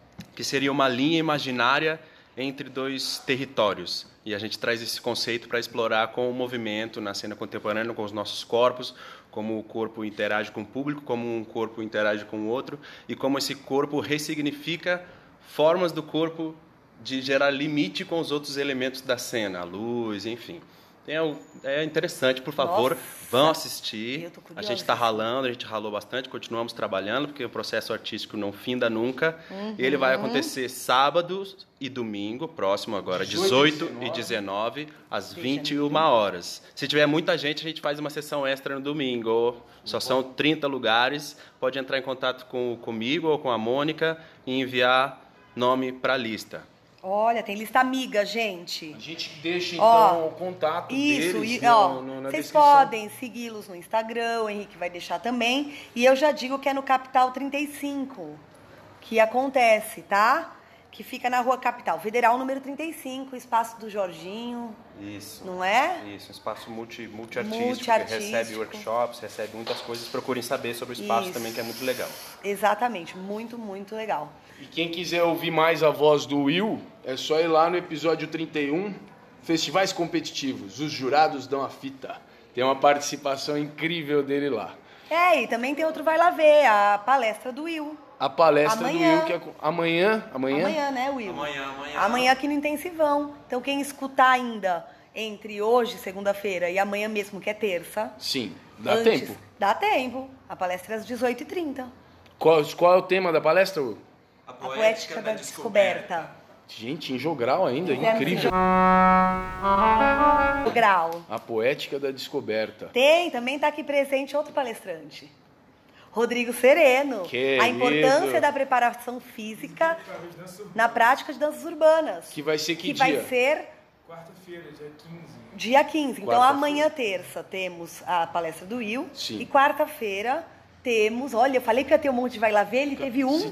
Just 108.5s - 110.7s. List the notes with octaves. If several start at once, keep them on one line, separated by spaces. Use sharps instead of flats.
F#3
G3
G3
A3
C#4
D4
C#4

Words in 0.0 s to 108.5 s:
que seria uma linha imaginária entre dois territórios. E a gente traz esse conceito para explorar com o movimento na cena contemporânea, com os nossos corpos, como o corpo interage com o público, como um corpo interage com o outro, e como esse corpo ressignifica formas do corpo de gerar limite com os outros elementos da cena, a luz, enfim. É, é interessante, por favor, Nossa, vão assistir. A gente está ralando, a gente ralou bastante, continuamos trabalhando, porque o processo artístico não finda nunca. Ele Uhum. vai acontecer sábado e domingo, próximo agora, 18 18 e 19, às Fecha 21 horas. Se tiver muita gente, a gente faz uma sessão extra no domingo. Só são 30 lugares. Pode entrar em contato com, comigo ou com a Mônica e enviar nome para a lista. Olha, tem lista amiga, gente. A gente deixa Ó, então o contato Isso, deles e, ó, no, no, na vocês descrição. podem segui-los no Instagram, o Henrique vai deixar também. E eu já digo que é no Capital 35 que acontece, tá? Que fica na rua Capital, Federal número 35, espaço do Jorginho, Isso. não é? Isso, um espaço multi, multiartístico, Multiartístico. que recebe workshops, recebe muitas coisas. Procurem saber sobre o espaço Isso. também, que é muito legal. Exatamente, muito, muito legal. E quem quiser ouvir mais a voz do Will, é só ir lá no episódio 31, Festivais Competitivos, os jurados dão a fita. Tem uma participação incrível dele lá. É, e também tem outro Vai Lá Ver, a palestra do Will. A palestra Amanhã. do Will, que é amanhã, amanhã, Amanhã, né, Will? Amanhã, amanhã. Amanhã aqui no Intensivão. Então, quem escutar ainda entre hoje, segunda-feira, e amanhã mesmo, que é terça. Sim, dá antes- tempo. Dá tempo. A palestra é às 18h30. Qual, qual é o tema da palestra? Will? A poética da descoberta. Gente, em jogral ainda, Fizemos em incrível.